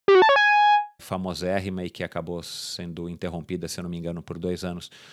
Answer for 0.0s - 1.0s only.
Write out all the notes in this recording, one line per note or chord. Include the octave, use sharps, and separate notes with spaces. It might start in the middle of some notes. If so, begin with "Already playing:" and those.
G4
F#4
A5
C#5
G#5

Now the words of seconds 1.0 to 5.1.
famosérrima e que acabou sendo interrompida, se eu não me engano, por dois anos